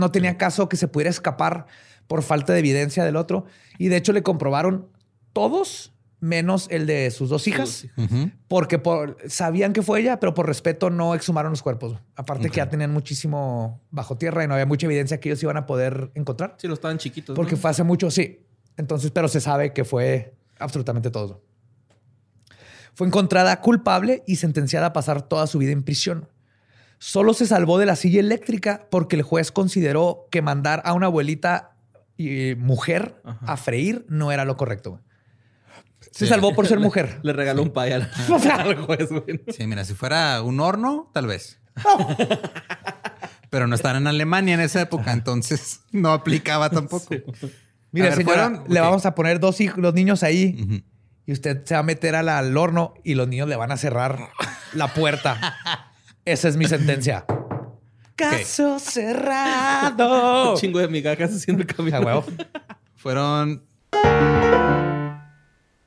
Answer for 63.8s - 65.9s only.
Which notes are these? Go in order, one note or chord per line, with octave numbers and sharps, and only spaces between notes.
G#4
D2 A#4
D3
D2
A#4
F3 B4
D3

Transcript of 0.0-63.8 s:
no tenía caso que se pudiera escapar por falta de evidencia del otro. Y de hecho le comprobaron todos menos el de sus dos hijas. Porque por, sabían que fue ella, pero por respeto no exhumaron los cuerpos. Aparte que ya tenían muchísimo bajo tierra y no había mucha evidencia que ellos iban a poder encontrar. Sí, lo estaban chiquitos. Porque ¿no? fue hace mucho, sí. Entonces, pero se sabe que fue absolutamente todo. Fue encontrada culpable y sentenciada a pasar toda su vida en prisión. Solo se salvó de la silla eléctrica porque el juez consideró que mandar a una abuelita y mujer Ajá. a freír no era lo correcto. güey. Se Sí. salvó por ser mujer. Le regaló un pay al, al juez, güey. Sí, mira, si fuera un horno, tal vez. Pero no estaban en Alemania en esa época, entonces no aplicaba tampoco. Mire, A ver, señora, fueron- le vamos a poner dos hijos, los niños ahí y usted se va a meter al, al horno y los niños le van a cerrar la puerta. Esa es mi sentencia. Caso cerrado. Un chingo de migajas haciendo el camino. Huevo. Fueron